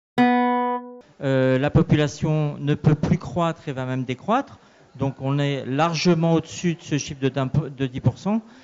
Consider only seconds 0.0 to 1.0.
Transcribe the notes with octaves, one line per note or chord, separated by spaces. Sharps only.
B3